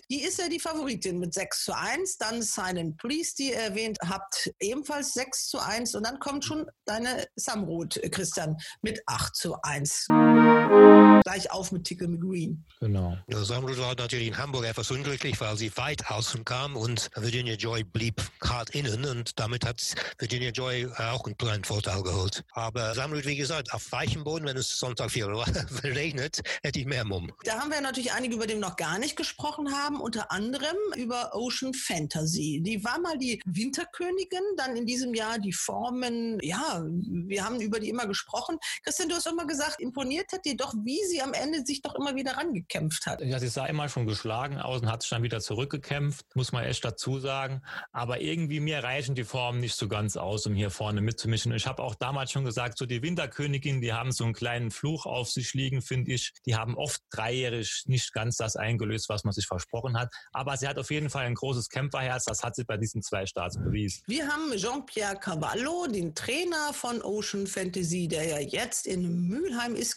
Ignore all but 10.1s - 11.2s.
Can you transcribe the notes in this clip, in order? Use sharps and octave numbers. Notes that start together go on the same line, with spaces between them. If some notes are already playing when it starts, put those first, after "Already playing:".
Already playing: D#3 A#3 D#4
A#4
G#3 C4 D#4 G#4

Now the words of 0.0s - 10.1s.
Die ist ja die Favoritin mit 6 zu 1. Dann Silent Police, die ihr erwähnt habt, ebenfalls 6 zu 1. Und dann kommt schon deine Samrot, Christian, mit 8 zu 1.